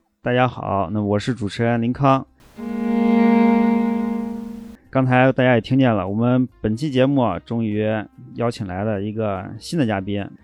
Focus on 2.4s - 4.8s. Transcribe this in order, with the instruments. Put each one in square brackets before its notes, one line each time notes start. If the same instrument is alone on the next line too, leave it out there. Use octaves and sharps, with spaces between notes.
[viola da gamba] G#3 A#3